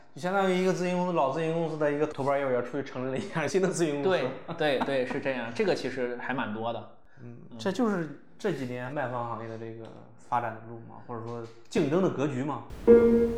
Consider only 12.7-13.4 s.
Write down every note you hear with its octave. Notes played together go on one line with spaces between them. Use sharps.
A#3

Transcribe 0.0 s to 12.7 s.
就相当于一个咨询公司老咨询公司的一个头牌业务员出去成立了一家新的咨询公司。对对对，是这样。这个其实还蛮多的。嗯，这就是这几年卖方行业的这个发展的路嘛，或者说竞争的格局嘛。